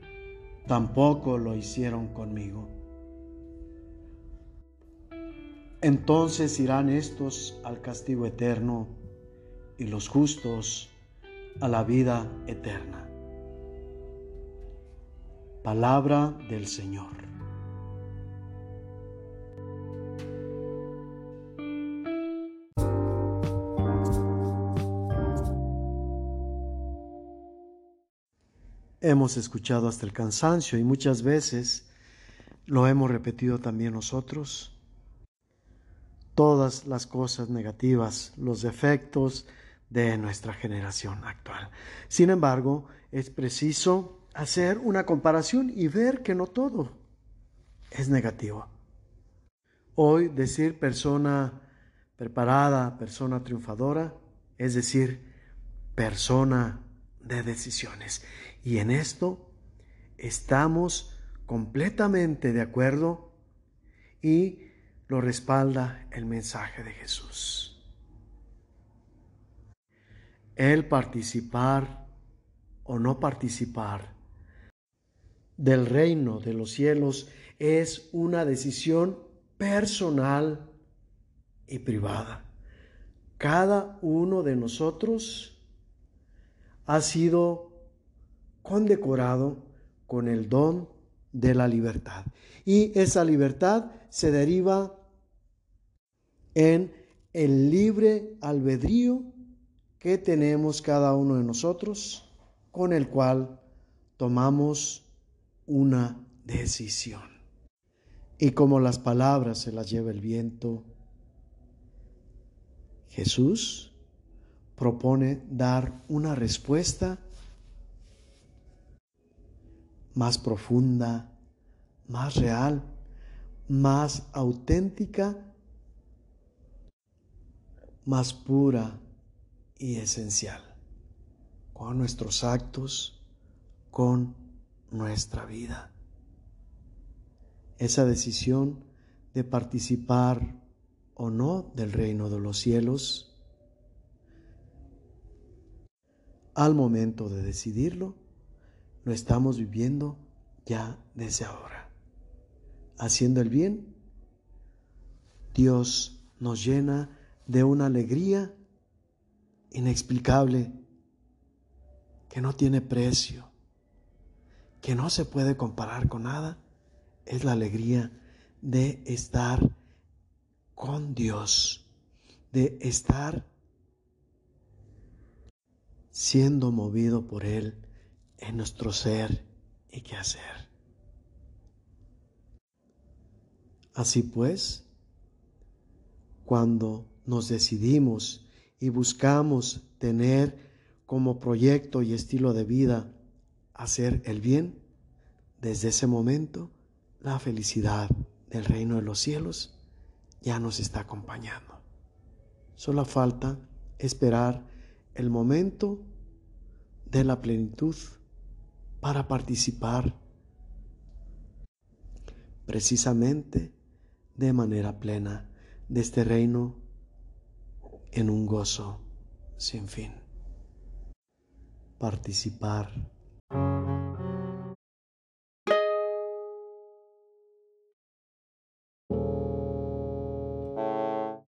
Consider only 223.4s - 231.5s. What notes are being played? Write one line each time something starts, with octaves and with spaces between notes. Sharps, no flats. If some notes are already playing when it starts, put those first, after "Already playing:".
F#2 C#3
C#3
C3 F#3
G#4 D#5
D#1 C#3 A4
A2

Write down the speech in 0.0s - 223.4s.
tampoco lo hicieron conmigo. Entonces irán estos al castigo eterno y los justos a la vida eterna. Palabra del Señor. Hemos escuchado hasta el cansancio y muchas veces lo hemos repetido también nosotros. Todas las cosas negativas, los defectos, de nuestra generación actual. Sin embargo, es preciso hacer una comparación y ver que no todo es negativo. Hoy decir persona preparada, persona triunfadora, es decir, persona de decisiones. Y en esto estamos completamente de acuerdo y lo respalda el mensaje de Jesús el participar o no participar del reino de los cielos es una decisión personal y privada. Cada uno de nosotros ha sido condecorado con el don de la libertad. Y esa libertad se deriva en el libre albedrío que tenemos cada uno de nosotros, con el cual tomamos una decisión. Y como las palabras se las lleva el viento, Jesús propone dar una respuesta más profunda, más real, más auténtica, más pura y esencial, con nuestros actos, con nuestra vida. Esa decisión de participar o no del reino de los cielos, al momento de decidirlo, lo estamos viviendo ya desde ahora. Haciendo el bien, Dios nos llena de una alegría inexplicable que no tiene precio, que no se puede comparar con nada, es la alegría de estar con Dios, de estar siendo movido por Él en nuestro ser y qué hacer. Así pues, cuando nos decidimos y buscamos tener como proyecto y estilo de vida hacer el bien, desde ese momento la felicidad del reino de los cielos ya nos está acompañando. Solo falta esperar el momento de la plenitud para participar precisamente de manera plena de este reino en un gozo sin fin. Participar